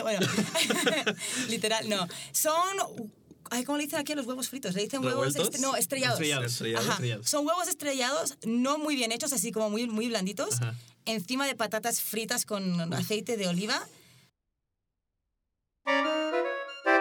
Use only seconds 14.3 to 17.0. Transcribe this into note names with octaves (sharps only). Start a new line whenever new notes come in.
C#4 D5 A#5 B5 C#6 D6
D#4 F6
F4 B4 E5
C#5
F6
E4 G4 C5 D5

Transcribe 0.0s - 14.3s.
Bueno, literal, no. Son... Ay, ¿Cómo le dicen aquí a los huevos fritos? Le dicen huevos... No, estrellados. Estrellados. Estrellados. Ajá. estrellados. Son huevos estrellados, no muy bien hechos, así como muy, muy blanditos, Ajá. encima de patatas fritas con aceite de oliva,